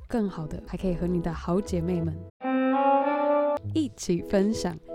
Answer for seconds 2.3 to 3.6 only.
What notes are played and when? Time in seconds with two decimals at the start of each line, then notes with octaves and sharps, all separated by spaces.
2.42 C4
2.73 C#4
3.04 D4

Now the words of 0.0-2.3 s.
更好的，还可以和你的好姐妹们